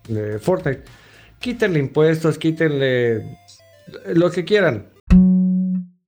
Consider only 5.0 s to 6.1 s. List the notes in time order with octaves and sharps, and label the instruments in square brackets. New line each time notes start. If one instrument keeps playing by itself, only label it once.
[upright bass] F#3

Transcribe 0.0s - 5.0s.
Fortnite. Quítenle impuestos, quítenle lo que quieran.